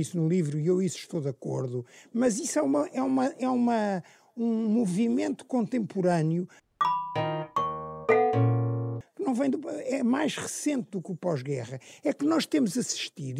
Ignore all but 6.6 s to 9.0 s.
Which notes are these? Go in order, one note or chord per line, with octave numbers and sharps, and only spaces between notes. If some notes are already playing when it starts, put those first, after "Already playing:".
B5 D6
D#3 F3
D#2 C#6
B3 A4 F5 F#5
A#2 C#4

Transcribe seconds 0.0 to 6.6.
isso no livro e eu isso estou de acordo, mas isso é uma, é uma, é uma, um movimento contemporâneo